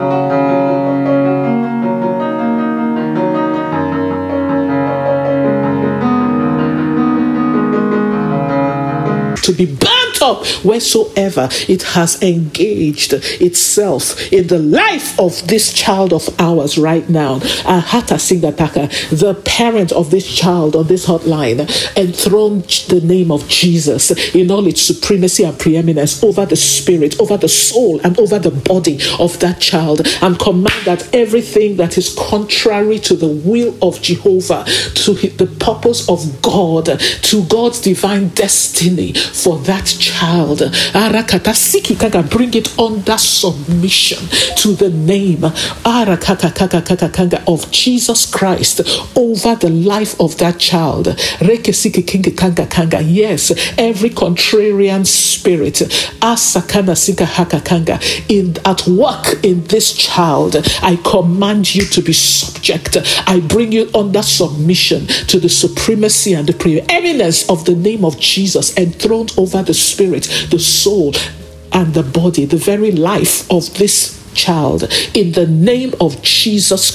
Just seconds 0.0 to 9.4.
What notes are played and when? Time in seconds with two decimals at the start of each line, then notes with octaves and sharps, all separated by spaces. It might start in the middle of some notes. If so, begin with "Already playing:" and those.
Already playing: C#3 F#3 F#4
0.10 F#4
0.30 C#3
0.49 F#3
0.68 F#3
0.87 C#4
1.06 C#4
1.25 F#4
1.44 A#3
1.63 A#3
1.82 F#3
2.02 F#3
2.20 D#4
2.39 A#3
2.58 D#4
2.77 A#3
2.96 D#3
3.15 F#3
3.34 D#4
3.54 D#4
3.72 F#2
3.92 F#2
4.10 F#2
4.30 C#4
4.49 F#2
4.68 C#3
4.87 C#4
5.06 C#4
5.25 C#4
5.44 G#3
5.63 F#2
5.82 G#3
6.01 B3
6.20 D#3
6.39 D#2
6.58 D#3
6.77 D#3
6.96 B3
7.15 B3
7.35 B3
7.54 G#3
7.73 G#3
7.91 G#3
8.11 D#2
8.29 C#3
8.49 C#3
8.68 C#3
8.87 D#2
9.06 G#3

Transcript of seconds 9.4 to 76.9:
to be burnt up wheresoever it has engaged itself in the life of this child of ours right now. Ahata Singataka, the parent of this child on this hotline, enthroned the name of Jesus in all its supremacy and preeminence over the spirit, over the soul, and over the body of that child, and command that everything that is contrary to the will of Jehovah, to the purpose of God, to God's divine destiny destiny for that child. Bring it under submission to the name of Jesus Christ over the life of that child. Yes, every contrarian spirit in at work in this child, I command you to be subject. I bring you under submission to the supremacy and the preeminence of the name of Jesus enthroned over the spirit, the soul, and the body, the very life of this child in the name of Jesus